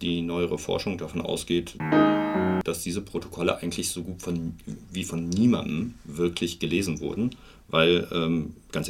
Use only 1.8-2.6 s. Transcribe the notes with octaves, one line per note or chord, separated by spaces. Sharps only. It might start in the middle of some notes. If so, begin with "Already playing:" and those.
Already playing: D#2
G#3 D#4
F#2